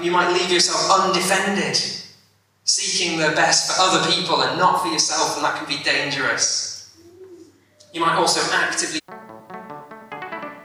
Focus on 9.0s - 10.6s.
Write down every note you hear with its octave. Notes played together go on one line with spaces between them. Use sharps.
F#3 A3
A2
F#3 A3
D3
A3
D3 G#4
F#4
A3 E4
D4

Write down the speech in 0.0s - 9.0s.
you might leave yourself undefended, seeking the best for other people and not for yourself, and that can be dangerous. You might also actively